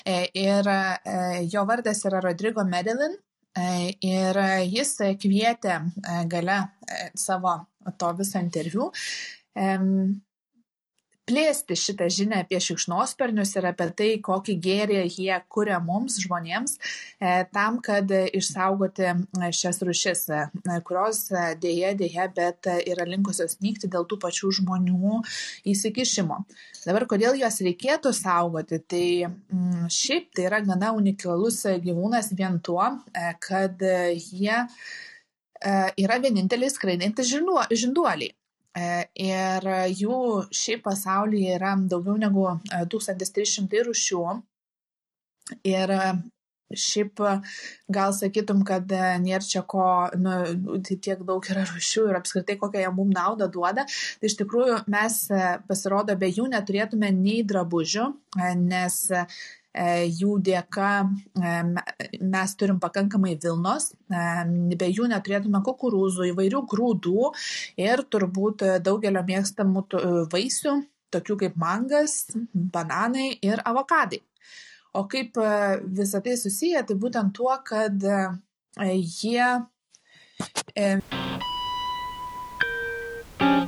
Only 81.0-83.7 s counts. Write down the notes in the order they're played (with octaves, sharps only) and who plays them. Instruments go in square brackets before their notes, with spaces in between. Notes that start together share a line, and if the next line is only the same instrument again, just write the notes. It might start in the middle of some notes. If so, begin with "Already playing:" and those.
[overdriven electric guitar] F#2 C3
B5
[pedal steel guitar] A#4 G6
[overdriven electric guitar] F3 [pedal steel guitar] G#3 D4 G4 [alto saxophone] C#4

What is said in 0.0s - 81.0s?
Ir jo vardas yra Rodrigo Medellin. Ir jis kvietė gale savo to viso interviu plėsti šitą žinią apie šikšnosparnius ir apie tai, kokį gėrį jie kuria mums žmonėms, e, tam, kad išsaugoti e, šias rušis, e, kurios dėja, dėja, bet yra linkusios nykti dėl tų pačių žmonių įsikišimo. Dabar, kodėl juos reikėtų saugoti, tai mm, šiaip tai yra gana unikalus gyvūnas vien tuo, kad jie yra vieninteliai skraidantys žinduoliai. E, ir jų šiaip pasaulyje yra daugiau negu 1300 e, rūšių. Ir e, šiaip gal sakytum, kad nėra čia ko, nu, tai tiek daug yra rūšių ir apskritai kokią jie mums naudą duoda. Tai iš tikrųjų mes pasirodo be jų neturėtume nei drabužių, nes E, jų dėka e, mes turim pakankamai Vilnos, e, be jų neturėtume kukurūzų, įvairių grūdų ir turbūt daugelio mėgstamų vaisių, tokių kaip mangas, bananai ir avokadai. O kaip visą tai susiję, tai būtent tuo, kad jie